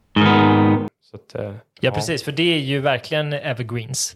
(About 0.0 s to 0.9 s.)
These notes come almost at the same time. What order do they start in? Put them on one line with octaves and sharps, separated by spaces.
G#2 D#3 B3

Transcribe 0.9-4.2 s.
Så att, Mm. Ja, precis. För det är ju verkligen evergreens.